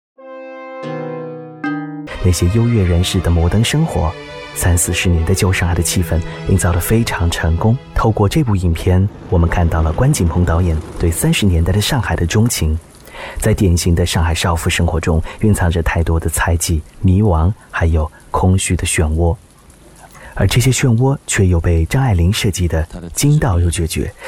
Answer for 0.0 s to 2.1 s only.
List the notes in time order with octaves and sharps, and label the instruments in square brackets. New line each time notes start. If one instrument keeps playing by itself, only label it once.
[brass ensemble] C4 E4 C5
[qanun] B2 D#3 B3
[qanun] D#3 B5 C6 [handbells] D4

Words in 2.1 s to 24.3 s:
那些优越人士的摩登生活，三四十年的旧上海的气氛，营造得非常成功。透过这部影片，我们看到了关锦鹏导演对三十年代的上海的钟情。在典型的上海少妇生活中，蕴藏着太多的猜忌、迷惘，还有空虚的漩涡，而这些漩涡却又被张爱玲设计的精到又决绝，